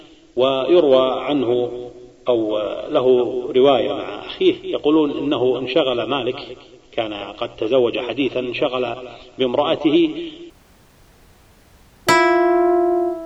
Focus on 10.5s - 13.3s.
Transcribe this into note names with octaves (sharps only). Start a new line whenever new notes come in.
E4 F4